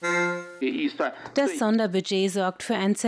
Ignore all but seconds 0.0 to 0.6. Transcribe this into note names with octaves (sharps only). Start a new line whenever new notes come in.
F3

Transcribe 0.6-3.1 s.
das Sonderbudget sorgt für ein ca.